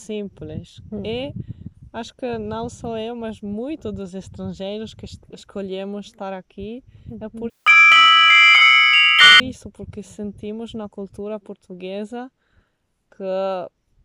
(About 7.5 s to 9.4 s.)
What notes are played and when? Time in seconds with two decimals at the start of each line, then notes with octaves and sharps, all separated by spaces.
7.66 D#6 E6 G#6 D7
7.92 E6 B6 F#7
8.30 C7
8.54 E6 C#7 D7
8.93 F7
9.19 D6 F#6 A#6 C7 G7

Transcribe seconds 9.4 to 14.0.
uhum. isso, porque sentimos na cultura portuguesa que,